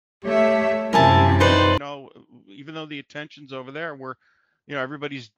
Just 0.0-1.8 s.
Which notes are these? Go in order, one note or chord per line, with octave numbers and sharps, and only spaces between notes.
A3 G4 C#5 E5
F#2 C3 F3 E4 A#4 G#5 A5
D#4 B4 C5 D5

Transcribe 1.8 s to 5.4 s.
know, even though the attention's over there, we're you know everybody's